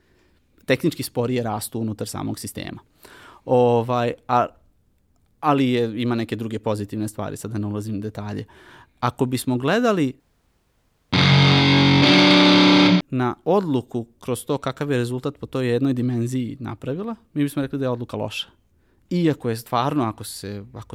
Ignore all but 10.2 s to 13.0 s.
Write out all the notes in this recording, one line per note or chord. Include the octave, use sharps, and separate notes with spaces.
F#2 C#3
F#3 D4